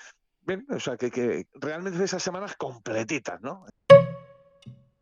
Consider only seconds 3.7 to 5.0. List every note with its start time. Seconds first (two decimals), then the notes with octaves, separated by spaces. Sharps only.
3.90 C#5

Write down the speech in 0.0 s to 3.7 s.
bien, o sea, que, que realmente esas semanas completitas, ¿no?